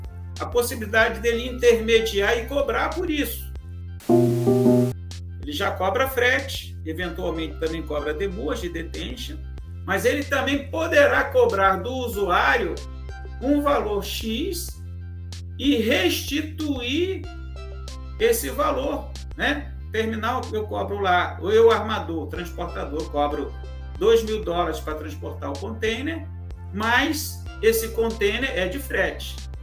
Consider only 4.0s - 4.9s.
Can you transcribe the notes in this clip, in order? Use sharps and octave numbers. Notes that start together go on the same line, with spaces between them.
B2 F4
B2
B2 G4
B2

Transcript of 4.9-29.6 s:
Ele já cobra frete, eventualmente também cobra demurge, detention, mas ele também poderá cobrar do usuário um valor X e restituir esse valor, né? Terminal eu cobro lá, ou eu armador, transportador, cobro 2 mil dólares para transportar o container, mas esse container é de frete.